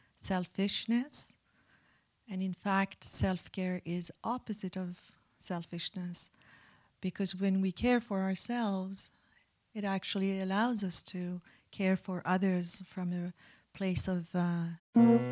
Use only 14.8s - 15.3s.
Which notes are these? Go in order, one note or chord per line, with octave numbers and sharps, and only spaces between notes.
B2 A#3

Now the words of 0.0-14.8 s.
selfishness. And in fact, self care is opposite of selfishness because when we care for ourselves, it actually allows us to care for others from a place of uh,